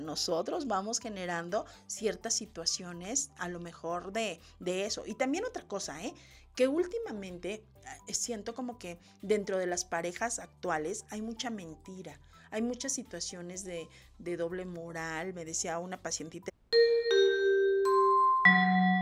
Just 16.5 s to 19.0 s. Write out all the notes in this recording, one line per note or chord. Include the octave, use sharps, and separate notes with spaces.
A#4
G4
C6
F#3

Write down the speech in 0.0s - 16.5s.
nosotros vamos generando ciertas situaciones a lo mejor de, de eso. Y también otra cosa, ¿eh? que últimamente eh, siento como que dentro de las parejas actuales hay mucha mentira. Hay muchas situaciones de, doble moral, me decía una pacientita